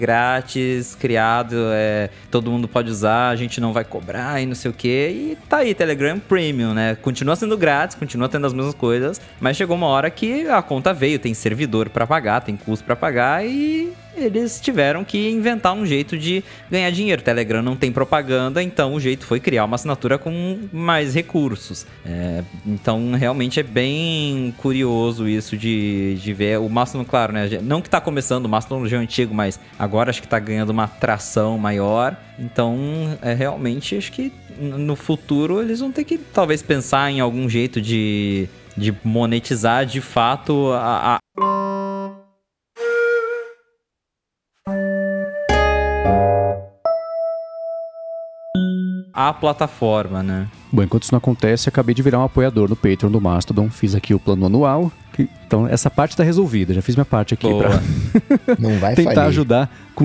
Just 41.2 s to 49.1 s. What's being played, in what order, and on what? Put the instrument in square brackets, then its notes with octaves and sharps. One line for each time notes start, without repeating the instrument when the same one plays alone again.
[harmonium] G3 [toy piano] G4 C6
[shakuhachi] A#4
[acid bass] G3 [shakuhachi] D5
[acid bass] C#2 [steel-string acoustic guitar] G#4 D#5 [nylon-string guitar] G5
[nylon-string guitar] G2 D5 F5 [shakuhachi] B4
[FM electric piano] E5
F#3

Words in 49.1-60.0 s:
a, a plataforma, né? Bom, enquanto isso não acontece, acabei de virar um apoiador no Patreon do Mastodon. Fiz aqui o plano anual. Então, essa parte está resolvida. Já fiz minha parte aqui para tentar falir. ajudar com